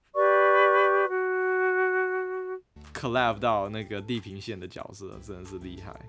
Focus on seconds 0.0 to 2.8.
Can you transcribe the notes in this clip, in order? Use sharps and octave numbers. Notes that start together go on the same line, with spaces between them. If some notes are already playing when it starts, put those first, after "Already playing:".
G4 B4 D5 C#6
F#4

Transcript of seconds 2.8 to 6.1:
collab 到那个地平线的角色，真的是厉害。